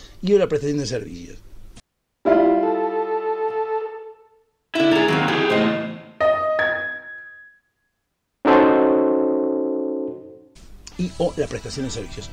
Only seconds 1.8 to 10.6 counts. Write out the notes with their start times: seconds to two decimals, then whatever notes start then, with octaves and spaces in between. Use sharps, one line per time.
2.25 G3 E4 F4
2.63 A4
4.75 D3 E4 E5
4.91 G#2 G#4 A4 A#5
5.08 D#2 F#3 A#3 C4
5.28 E3 G4 G#4
5.50 E2 A2 C5 D#5
6.21 D#5
6.59 G#6
8.45 C#4 D#4 F#4 A4 C5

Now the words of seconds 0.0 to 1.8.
y o la prestación de servicios